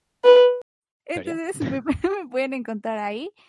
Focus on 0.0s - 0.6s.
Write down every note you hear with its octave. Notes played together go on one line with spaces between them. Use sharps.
B4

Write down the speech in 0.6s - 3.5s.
Entonces me, me, pueden encontrar ahí.